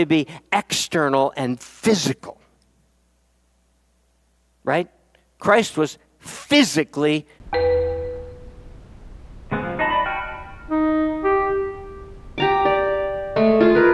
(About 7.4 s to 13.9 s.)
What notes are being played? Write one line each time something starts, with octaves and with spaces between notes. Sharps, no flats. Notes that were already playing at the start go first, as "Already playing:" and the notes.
E2 B4
C#3 G#3 B3 C4
F3
D#4 F#4 D#5 A5 B5
D5 B5
F#4 G5 F6
D#4
G4
G4 A#5 D6
D5
G#3 A3 A4
F4 G#4
A#4 B4